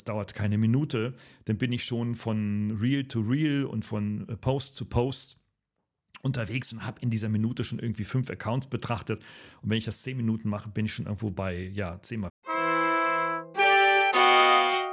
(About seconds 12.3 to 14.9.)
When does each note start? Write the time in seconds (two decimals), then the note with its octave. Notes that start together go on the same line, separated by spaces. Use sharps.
12.49 E3 E4 C5
13.59 G4 A4 D5 G5
14.13 B3 F#4 D#5 F5 G5